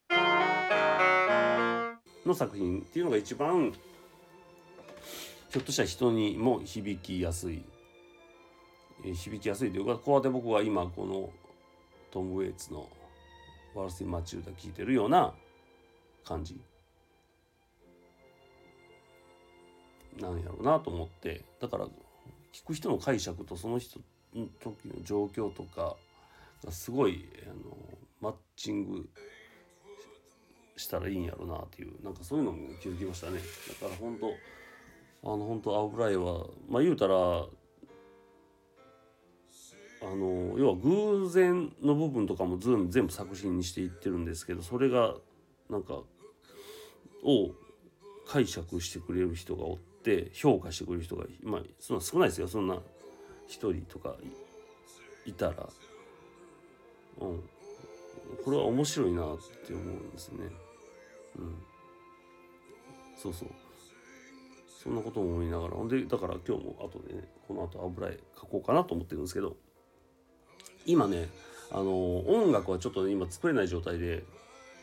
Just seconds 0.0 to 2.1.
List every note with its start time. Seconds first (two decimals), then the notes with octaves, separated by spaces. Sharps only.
0.10 G#2 D#3 F#3 F4
0.40 F#4
0.69 F#2 D#3 F#3 G#3
0.99 F#3
1.27 A#2 F3 G#3
1.57 A#3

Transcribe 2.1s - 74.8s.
の作品っていうのが一番ひょっとしたら人にも響きやすい、えー、響きやすいというかこうやって僕は今このトム・ウェイツの「ワルス・マチューダ」聴いてるような感じ。なんやろうなと思って。だから聞く人の解釈とその人の時の状況とかがすごいあのマッチングしたらいいんやろうなっていうなんかそういうのも気づきましたね。だから本当あの本当油絵はまあ言うたらの要は偶然の部分とかも全部作品にしていってるんですけどそれがなんかを解釈してくれる人がおって評価してくれる人がまあそんな少ないですよ。そんな一人とかいたら。うん。これは面白いなって思うんですね。うん。そうそう。そんなことも思いながら。ほんでだから今日も後でねこの後油絵描こうかなと思ってるんですけど。今ねあの音楽はちょっと、ね、今作れない状態でっ